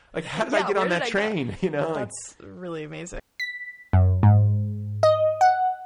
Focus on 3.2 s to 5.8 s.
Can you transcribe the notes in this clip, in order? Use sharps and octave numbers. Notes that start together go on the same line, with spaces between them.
B6
F#2
G#2
D#5
F#5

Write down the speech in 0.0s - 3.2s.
like how did Yeah, I get on that train? go? You know, like, That's really amazing.